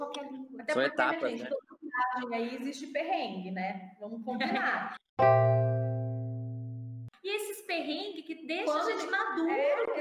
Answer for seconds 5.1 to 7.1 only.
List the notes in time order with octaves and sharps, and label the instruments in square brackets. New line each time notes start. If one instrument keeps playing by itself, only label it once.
[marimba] A#2 E5 [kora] C4 G4